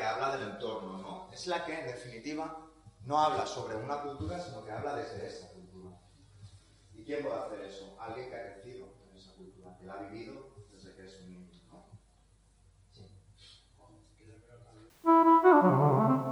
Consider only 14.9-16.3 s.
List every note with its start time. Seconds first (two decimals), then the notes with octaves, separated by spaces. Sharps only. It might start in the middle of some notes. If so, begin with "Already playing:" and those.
15.06 E4
15.24 E4
15.44 F#4
15.53 D4
15.62 F#3
15.71 C3
15.81 D3
15.90 C3
15.99 A3
16.08 C4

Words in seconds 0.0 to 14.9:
que habla del entorno, ¿no? Es la que, en definitiva, no habla sobre una cultura, sino que habla desde esa cultura. ¿Y quién puede hacer eso? Alguien que ha crecido en esa cultura, que la ha vivido desde que es un niño, ¿no? Sí. Que yo creo también